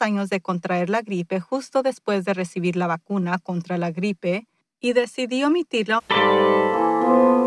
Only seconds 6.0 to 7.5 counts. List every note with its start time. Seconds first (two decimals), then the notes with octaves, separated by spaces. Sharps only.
6.11 G#2 G3 A4 B4 C5 F5 B5 D6
6.70 E3 A#3
7.01 F3 B3 C5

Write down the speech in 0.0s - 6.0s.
años de contraer la gripe justo después de recibir la vacuna contra la gripe y decidí omitirla